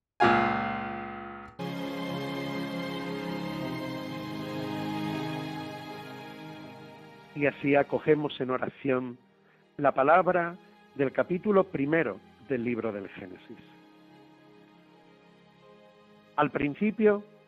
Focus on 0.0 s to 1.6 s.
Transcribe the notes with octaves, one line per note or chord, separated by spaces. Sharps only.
C#2 A#2 F4 F5 G#5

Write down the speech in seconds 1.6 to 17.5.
Y así acogemos en oración la palabra del capítulo primero del libro del Génesis. Al principio